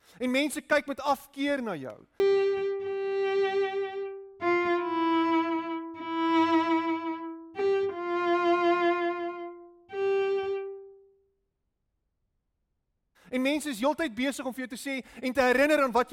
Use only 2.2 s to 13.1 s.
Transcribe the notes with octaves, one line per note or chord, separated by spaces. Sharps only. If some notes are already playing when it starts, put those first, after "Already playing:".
Already playing: G4
G4
F4
E4
E4
G4
F4
G4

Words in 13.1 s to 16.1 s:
En mense is heeltyd besig om vir jou te sê en te herinner aan wat